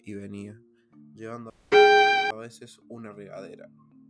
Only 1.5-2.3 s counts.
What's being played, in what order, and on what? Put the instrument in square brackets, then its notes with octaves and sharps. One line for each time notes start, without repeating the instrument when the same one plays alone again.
[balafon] G#4 [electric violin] G5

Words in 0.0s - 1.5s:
y venía, llevando